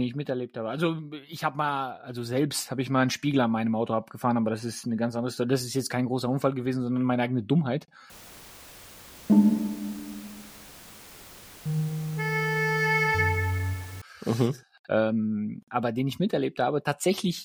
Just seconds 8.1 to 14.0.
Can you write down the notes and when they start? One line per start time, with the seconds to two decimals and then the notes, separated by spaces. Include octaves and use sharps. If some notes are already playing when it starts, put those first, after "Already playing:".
9.30 G#3 A3 D4
11.65 D#3
12.19 A4
13.14 F#2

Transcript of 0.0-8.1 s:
ich miterlebt habe. Also ich habe mal, also selbst habe ich mal einen Spiegel an meinem Auto abgefahren, aber das ist eine ganz andere Story. Das ist jetzt kein großer Unfall gewesen, sondern meine eigene Dummheit.